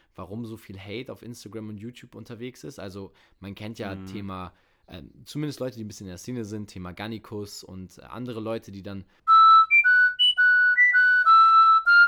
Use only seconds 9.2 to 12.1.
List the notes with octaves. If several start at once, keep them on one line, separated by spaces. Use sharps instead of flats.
E6
D7
F#6
F#7
F#6
B6
F#6
E6
F6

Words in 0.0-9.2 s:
warum so viel Hate auf Instagram und YouTube unterwegs ist. Also man kennt ja Thema, ähm, zumindest Leute, die ein bisschen in der Szene sind, Thema Gannikus und äh, andere Leute, die dann